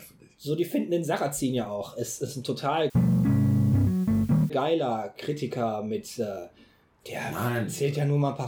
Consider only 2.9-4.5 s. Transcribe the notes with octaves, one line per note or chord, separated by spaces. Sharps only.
B2 F3 G3 A3
G#2 C3 G#3 C#4
C2 G2 B3 C#4
F#3
G1 A3
D#3 G3 G#3 A#3